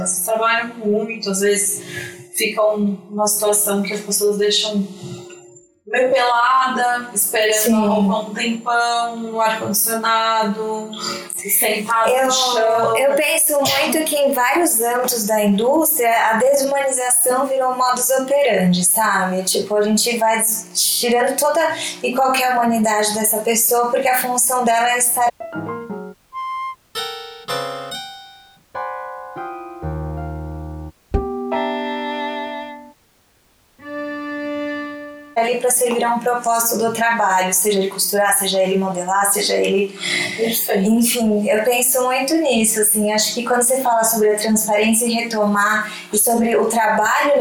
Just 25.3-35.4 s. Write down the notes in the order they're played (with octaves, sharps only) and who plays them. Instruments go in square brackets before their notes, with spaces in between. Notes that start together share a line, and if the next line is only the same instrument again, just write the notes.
[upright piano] E5
G#2 E3 D#4 F6
A#3 C6
F#3 G#4
[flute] C6
[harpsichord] A4 A#4 F#5 G5
C#3 C4 B4 A5 D6
F#5 G5
[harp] C5 D5 F#5 G#5 B5 C6
E4 F4 G5 D#6
D#2
F5
[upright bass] B3 [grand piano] G4
[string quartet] D4 [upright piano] E5 G5 A#5
[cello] D4 D5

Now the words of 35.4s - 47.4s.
ali para servir a um propósito do trabalho, seja ele costurar, seja ele modelar, seja ele. Perfeito. Enfim, eu penso muito nisso, assim. Acho que quando você fala sobre a transparência e retomar e sobre o trabalho